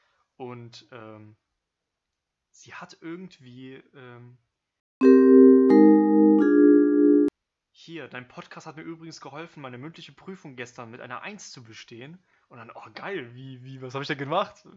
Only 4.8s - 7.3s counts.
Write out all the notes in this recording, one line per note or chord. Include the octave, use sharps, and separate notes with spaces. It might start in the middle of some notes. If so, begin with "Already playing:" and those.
C4 G4 A#4
G#3 D#4 A#4
D4 F4 G#4